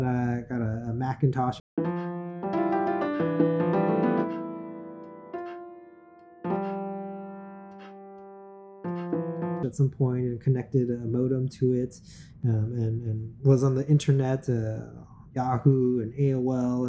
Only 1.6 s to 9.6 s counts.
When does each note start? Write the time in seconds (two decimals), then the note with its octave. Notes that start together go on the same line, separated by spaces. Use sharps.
1.78 E3
1.84 F3
2.43 G3
2.53 E4
2.57 F4
2.72 G4
2.87 F4
3.01 D4
3.20 E3
3.40 E3
3.60 F3
3.73 G3
3.88 A3
4.03 B3
4.17 E4
5.33 F4
6.44 F3
6.50 G3
8.84 F3
9.13 E3
9.42 F3